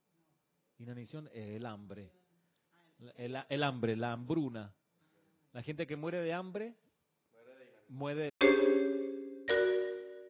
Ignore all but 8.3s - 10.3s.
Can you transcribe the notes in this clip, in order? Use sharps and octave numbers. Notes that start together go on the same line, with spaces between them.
C#4 D4 G4 G#4 C5 C#5
F#4 A#4 D5 A#6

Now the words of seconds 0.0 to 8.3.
Inanición es el hambre. El, el hambre, la hambruna. La gente que muere de hambre muere